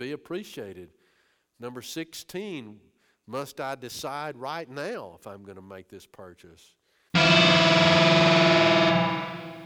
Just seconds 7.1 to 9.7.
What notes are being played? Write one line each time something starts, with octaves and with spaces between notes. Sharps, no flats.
F3 E4